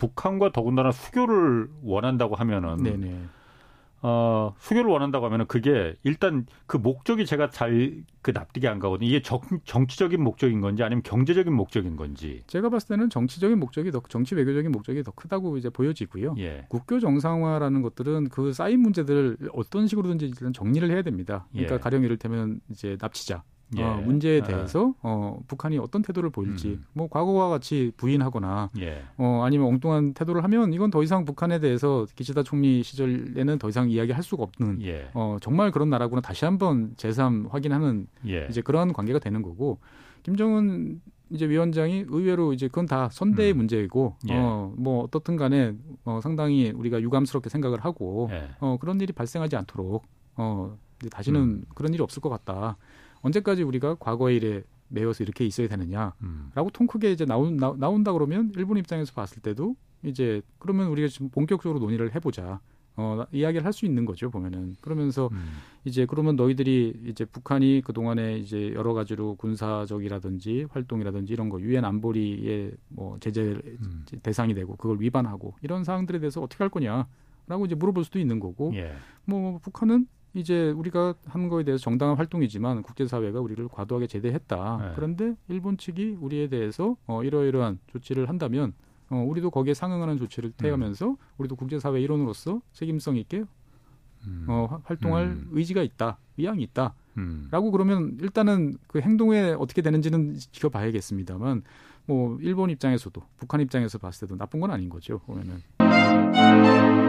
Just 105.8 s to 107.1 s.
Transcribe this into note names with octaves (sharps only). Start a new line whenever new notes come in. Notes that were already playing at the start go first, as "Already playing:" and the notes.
Already playing: A2 F3 C4 D#4
F5
A2 A3 C4 D#4 F#5
A5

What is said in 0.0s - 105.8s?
북한과 더군다나 수교를 원한다고 하면은 네네. 네. 어, 수교를 원한다고 하면은 그게 일단 그 목적이 제가 잘 그 납득이 안 가거든요. 이게 정, 정치적인 목적인 건지 아니면 경제적인 목적인 건지. 제가 봤을 때는 정치적인 목적이 더 정치 외교적인 목적이 더 크다고 이제 보여지고요. 예. 국교 정상화라는 것들은 그 쌓인 문제들을 어떤 식으로든지 일단 정리를 해야 됩니다. 그러니까 예. 가령 이를테면 이제 납치자 예. 어, 문제에 아. 대해서 어, 북한이 어떤 태도를 보일지 음. 뭐 과거와 같이 부인하거나 예. 어, 아니면 엉뚱한 태도를 하면 이건 더 이상 북한에 대해서 기시다 총리 시절에는 더 이상 이야기할 수가 없는 예. 어, 정말 그런 나라구나 다시 한번 재삼 확인하는 예. 이제 그런 관계가 되는 거고 김정은 이제 위원장이 의외로 이제 그건 다 선대의 음. 문제이고 예. 어뭐 어떻든 간에 어 상당히 우리가 유감스럽게 생각을 하고 예. 어 그런 일이 발생하지 않도록 어 다시는 음. 그런 일이 없을 것 같다. 언제까지 우리가 과거의 일에 매여서 이렇게 있어야 되느냐라고 음. 통 크게 이제 나온 나, 나온다 그러면 일본 입장에서 봤을 때도 이제 그러면 우리가 지금 본격적으로 논의를 해보자. 어, 이야기를 할 수 있는 거죠, 보면은. 그러면서 음. 이제 그러면 너희들이 이제 북한이 그동안에 이제 여러 가지로 군사적이라든지 활동이라든지 이런 거 유엔 안보리의 뭐 제재 음. 대상이 되고 그걸 위반하고 이런 사항들에 대해서 어떻게 할 거냐라고 이제 물어볼 수도 있는 거고 예. 뭐 북한은 이제 우리가 하는 거에 대해서 정당한 활동이지만 국제사회가 우리를 과도하게 제대했다. 네. 그런데 일본 측이 우리에 대해서 어, 이러이러한 조치를 한다면 어, 우리도 거기에 상응하는 조치를 태하면서 음. 우리도 국제사회 일원으로서 책임성 있게 음. 어, 활동할 음. 의지가 있다, 위양이 있다. 음. 라고 그러면 일단은 그 행동에 어떻게 되는지는 지켜봐야겠습니다만 뭐 일본 입장에서도 북한 입장에서 봤을 때도 나쁜 건 아닌 거죠 보면은.